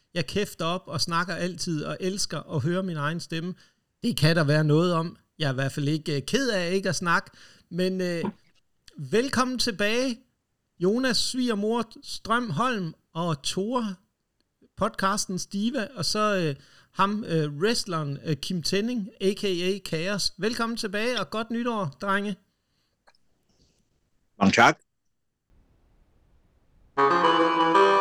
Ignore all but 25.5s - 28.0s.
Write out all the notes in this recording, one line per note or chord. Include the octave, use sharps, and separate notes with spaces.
C#3
F3
E3
E3
E3
G3